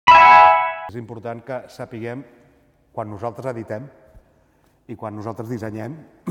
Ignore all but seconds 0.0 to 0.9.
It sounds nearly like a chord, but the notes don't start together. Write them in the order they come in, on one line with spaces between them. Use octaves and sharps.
B5 E5 G#5 F#5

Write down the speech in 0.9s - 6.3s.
és important que sapiguem quan nosaltres editem, i quan nosaltres dissenyem